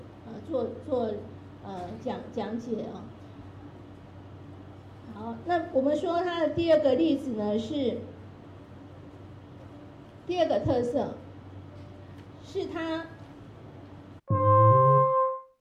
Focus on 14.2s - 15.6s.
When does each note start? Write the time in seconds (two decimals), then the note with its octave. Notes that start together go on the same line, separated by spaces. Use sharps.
14.30 G2 C5
14.44 G#2
14.58 A2
14.71 C3
14.85 C#3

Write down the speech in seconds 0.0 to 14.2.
呃，做做呃讲讲解啊。好，那我们说它的第二个例子呢，是第二个特色，是它